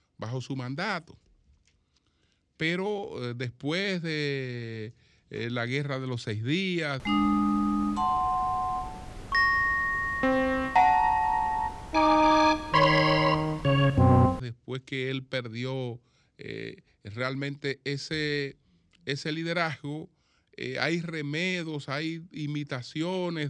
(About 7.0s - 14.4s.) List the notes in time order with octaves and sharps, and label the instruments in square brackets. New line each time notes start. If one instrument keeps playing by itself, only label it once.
[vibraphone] G#3 D4 D#6
F#5 A5 C6
[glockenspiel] C#6 A#6
[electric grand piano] C4
[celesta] F#5 [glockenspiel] A5 [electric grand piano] A#5
[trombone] D#4 [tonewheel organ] G#5 D6
[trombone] D#3 [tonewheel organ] C#5 B5 C6
[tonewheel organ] C#3 C#5
[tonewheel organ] F#2 B2 [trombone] C4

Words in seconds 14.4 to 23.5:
después que él perdió eh, realmente ese, ese liderazgo, eh, hay remedos, hay imitaciones